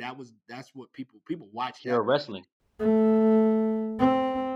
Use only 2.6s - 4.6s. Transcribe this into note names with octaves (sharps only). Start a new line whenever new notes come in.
A3
C4